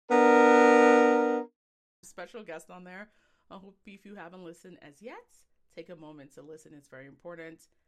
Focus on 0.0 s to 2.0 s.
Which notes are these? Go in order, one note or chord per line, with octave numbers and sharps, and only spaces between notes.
B3 D4 A#4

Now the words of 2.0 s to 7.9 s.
special guests on there. I hope if you haven't listened as yet, take a moment to listen. It's very important.